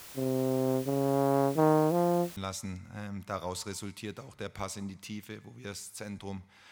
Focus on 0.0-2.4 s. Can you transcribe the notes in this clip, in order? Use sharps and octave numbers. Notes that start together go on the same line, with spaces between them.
C3
C#3
D#3
F3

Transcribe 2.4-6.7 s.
lassen. Ähm, daraus resultiert auch der Pass in die Tiefe, wo wir das Zentrum,